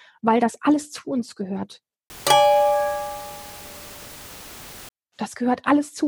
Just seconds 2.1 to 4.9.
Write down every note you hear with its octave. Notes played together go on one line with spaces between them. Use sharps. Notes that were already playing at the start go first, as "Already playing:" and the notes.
D5 G#5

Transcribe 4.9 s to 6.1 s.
Das gehört alles zu